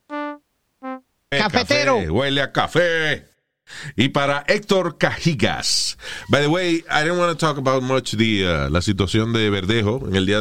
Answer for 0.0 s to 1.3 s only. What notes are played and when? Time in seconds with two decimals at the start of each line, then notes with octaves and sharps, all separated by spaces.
0.11 D4
0.83 C4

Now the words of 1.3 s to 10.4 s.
cafetero. café, huele a café. Y para Héctor Cajigas. By the way, I didn't want to talk about much the, uh, la situación de Verdejo en el día